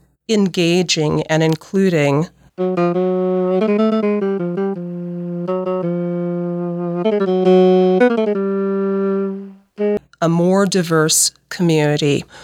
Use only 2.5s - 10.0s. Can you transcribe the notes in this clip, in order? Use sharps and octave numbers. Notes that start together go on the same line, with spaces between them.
F#3
F3
F#3
A3
G#3
A3
A3
G#3
G3
F3
G3
F3
F#3
F#3
F3
A3
G#3
G3
F#3
F#3
B3
A#3
A3
G#3
G3
G#3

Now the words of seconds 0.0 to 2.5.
engaging and including